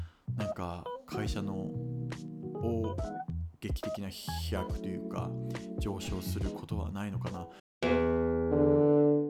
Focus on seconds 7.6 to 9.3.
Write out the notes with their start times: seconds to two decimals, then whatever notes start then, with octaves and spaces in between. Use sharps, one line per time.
7.82 E2
8.51 D3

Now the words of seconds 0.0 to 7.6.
なんか会社のを劇的な飛躍というか上昇することはないのかな。